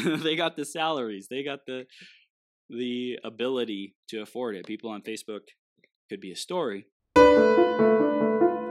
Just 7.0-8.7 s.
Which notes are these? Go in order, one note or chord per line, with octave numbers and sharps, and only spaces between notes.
D4 B4
A3
F4
A3
D4
A3
F4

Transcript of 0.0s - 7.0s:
they got the salaries, they got the the ability to afford it. People on Facebook could be a story,